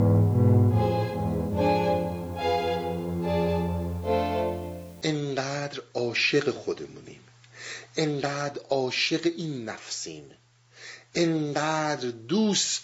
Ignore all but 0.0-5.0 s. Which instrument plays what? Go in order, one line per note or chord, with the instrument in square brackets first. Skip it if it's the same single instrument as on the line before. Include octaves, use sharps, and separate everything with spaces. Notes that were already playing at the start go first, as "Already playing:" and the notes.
Already playing: [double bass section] E2 G#2
G#2 B2
[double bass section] F2 A2 [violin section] G#4 C5 G#5
[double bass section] E2 G#2
[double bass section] F2 [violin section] D4 G#4 C5 G#5
[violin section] G#4 B4 F5 G#5
G#4 D5 A5
A3 D4 F4 A4 C5